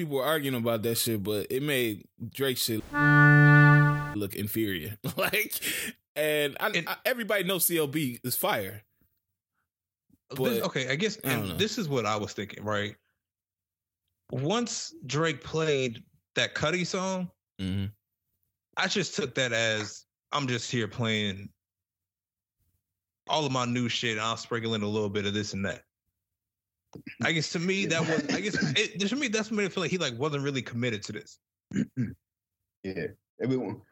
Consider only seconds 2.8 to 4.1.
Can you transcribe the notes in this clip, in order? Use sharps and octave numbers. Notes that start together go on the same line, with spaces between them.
D3 D4